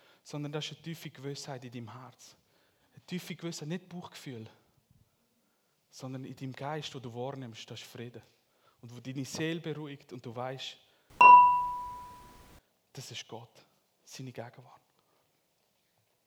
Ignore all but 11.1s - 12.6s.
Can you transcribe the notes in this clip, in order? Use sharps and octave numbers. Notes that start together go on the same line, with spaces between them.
B5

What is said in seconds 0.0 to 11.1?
sondern das ist eine tiefe Gewissheit in deinem Herz. Eine tiefe Gewissheit, nicht Bauchgefühl, sondern in deinem Geist, wo du wahrnimmst, das ist Frieden und wo deine Seele beruhigt und du weißt,